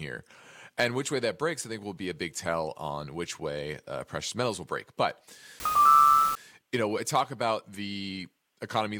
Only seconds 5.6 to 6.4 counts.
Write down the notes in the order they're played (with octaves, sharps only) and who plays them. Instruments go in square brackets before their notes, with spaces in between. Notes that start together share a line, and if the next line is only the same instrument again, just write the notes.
[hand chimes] D#6
D6
E6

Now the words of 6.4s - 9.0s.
you know, talk about the economy